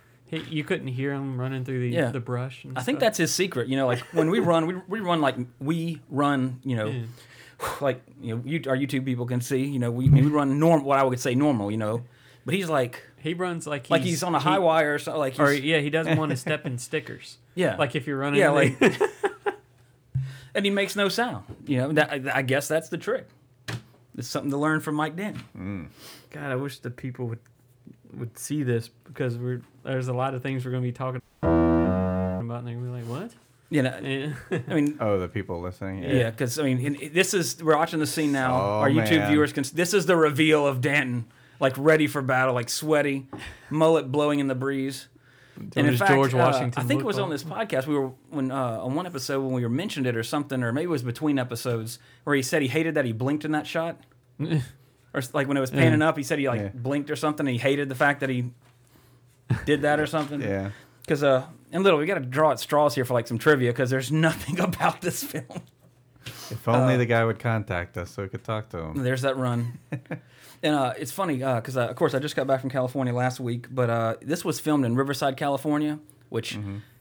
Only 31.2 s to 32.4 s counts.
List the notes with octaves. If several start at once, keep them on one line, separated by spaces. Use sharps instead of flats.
E2
F#2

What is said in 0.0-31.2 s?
he, you couldn't hear him running through the Yeah. the brush. And I think that's his secret. You know, like when we run, we, we run like we run. You know, like you know, you, our YouTube people can see. You know, we we run norm. What I would say normal. You know, but he's like he runs like he's, like he's on a he- high wire or something. Like he's, Or yeah, he doesn't want to step in stickers. yeah, Like if you're running. yeah, like. and he makes no sound. You know, that I guess that's the trick. It's something to learn from Mike Danton. Mm. God, I wish the people would would see this because we're there's a lot of things we're going to be talking